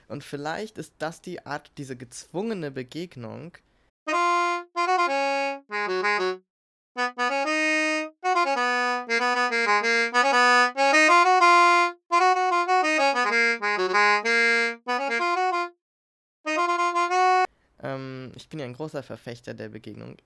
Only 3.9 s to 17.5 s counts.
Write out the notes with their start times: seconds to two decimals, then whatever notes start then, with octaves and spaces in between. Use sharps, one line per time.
4.07 D#4
4.13 F4
4.76 F4
4.87 F#4
4.97 F4
5.08 C#4
5.71 G#3
5.87 F#3
6.03 G#3
6.19 F#3
6.97 B3
7.18 B3
7.29 C#4
7.45 D#4
8.24 F#4
8.35 F4
8.45 C#4
8.56 B3
9.09 A#3
9.19 B3
9.35 B3
9.51 A#3
9.66 G#3
9.82 A#3
10.14 B3
10.23 C#4
10.32 B3
10.77 C#4
10.93 D#4
11.09 F4
11.24 F#4
11.40 F4
12.12 F4
12.20 F#4
12.35 F#4
12.51 F4
12.67 F#4
12.83 D#4
12.98 C#4
13.15 B3
13.25 G#3
13.30 A#3
13.62 G#3
13.78 F#3
13.88 F#3
13.93 G#3
14.25 A#3
14.88 B3
14.98 C#4
15.09 A#3
15.20 F4
15.36 F#4
15.52 F4
16.46 D#4
16.57 F4
16.67 F4
16.78 F4
16.94 F4
17.10 F#4